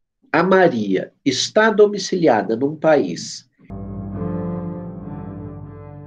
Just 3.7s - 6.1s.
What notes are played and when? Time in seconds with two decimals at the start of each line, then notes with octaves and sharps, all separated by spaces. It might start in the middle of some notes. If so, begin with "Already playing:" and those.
Already playing: A1 G2
4.12 D3 F3
4.73 A1 G2
5.03 D3
5.65 D3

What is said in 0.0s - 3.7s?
a Maria está domiciliada num país